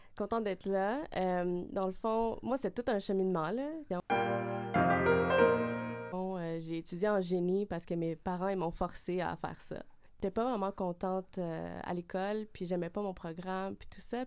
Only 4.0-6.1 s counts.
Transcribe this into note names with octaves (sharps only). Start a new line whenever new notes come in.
A#2 G3 A#3 F4 G5
F2 C3 F3 C4 D#4 F5
G4
A#4
C5
A#2 A#3 D#4 A#4